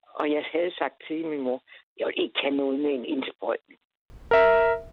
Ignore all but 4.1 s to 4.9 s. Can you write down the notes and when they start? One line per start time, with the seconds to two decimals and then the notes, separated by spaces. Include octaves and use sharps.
4.31 A#4 E5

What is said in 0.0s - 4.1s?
og jeg havde sagt til min mor, jeg vil ikke have noget med en indsprøjtning.